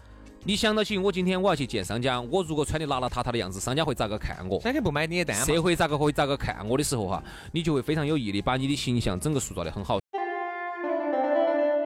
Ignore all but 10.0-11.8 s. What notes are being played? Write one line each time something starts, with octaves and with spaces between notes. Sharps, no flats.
G4
F4
D4
E4
D4
C4
D4
E4
D4
D4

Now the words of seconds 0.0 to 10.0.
你想到起，我今天我要去见商家，我如果穿的邋邋遢遢的样子，商家会咋个看我？商家不买你的单嘛？社会咋个会咋个看我的时候哈，你就会非常有毅力，把你的形象整个塑造的很好。